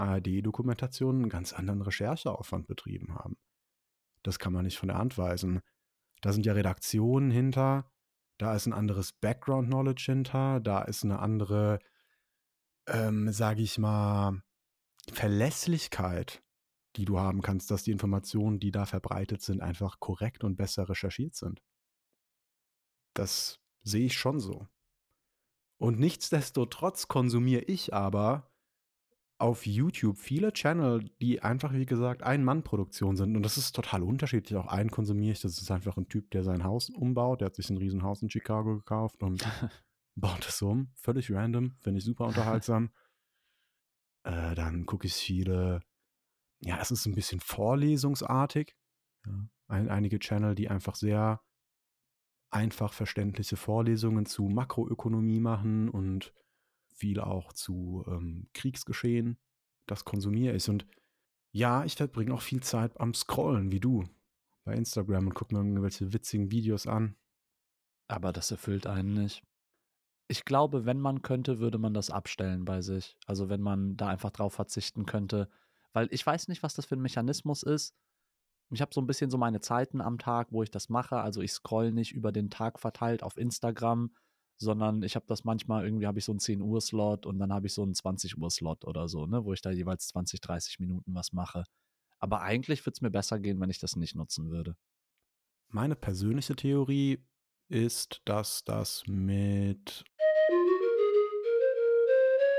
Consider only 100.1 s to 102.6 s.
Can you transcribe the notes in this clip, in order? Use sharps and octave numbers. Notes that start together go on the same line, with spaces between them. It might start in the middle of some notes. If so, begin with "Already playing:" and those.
D#5
D#5
F4
F#4
A#4
G#4
G#4
A#4
C5
A#4
C5
C#5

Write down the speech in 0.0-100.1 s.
ARD-Dokumentation einen ganz anderen Rechercheaufwand betrieben haben. Das kann man nicht von der Hand weisen. Da sind ja Redaktionen hinter, da ist ein anderes Background-Knowledge hinter, da ist eine andere, ähm, sage ich mal, Verlässlichkeit die du haben kannst, dass die Informationen, die da verbreitet sind, einfach korrekt und besser recherchiert sind. Das sehe ich schon so. Und nichtsdestotrotz konsumiere ich aber auf YouTube viele Channel, die einfach, wie gesagt, Ein-Mann-Produktion sind. Und das ist total unterschiedlich. Auch einen konsumiere ich. Das ist einfach ein Typ, der sein Haus umbaut. Der hat sich ein Riesenhaus in Chicago gekauft und baut es um, völlig random, finde ich super unterhaltsam. äh, dann gucke ich viele, ja, es ist ein bisschen vorlesungsartig. Ja. Ein, einige Channel, die einfach sehr einfach verständliche Vorlesungen zu Makroökonomie machen und viel auch zu ähm, Kriegsgeschehen. Das konsumiere ich. Und ja, ich verbringe auch viel Zeit am Scrollen, wie du, bei Instagram und gucke mir irgendwelche witzigen Videos an. Aber das erfüllt einen nicht. Ich glaube, wenn man könnte, würde man das abstellen bei sich. Also wenn man da einfach drauf verzichten könnte. Weil ich weiß nicht, was das für ein Mechanismus ist. Ich habe so ein bisschen so meine Zeiten am Tag, wo ich das mache. Also ich scroll nicht über den Tag verteilt auf Instagram, sondern ich habe das manchmal irgendwie habe ich so einen 10 Uhr Slot und dann habe ich so einen 20 Uhr Slot oder so, ne, wo ich da jeweils 20, 30 Minuten was mache. Aber eigentlich würde es mir besser gehen, wenn ich das nicht nutzen würde. Meine persönliche Theorie ist, dass das mit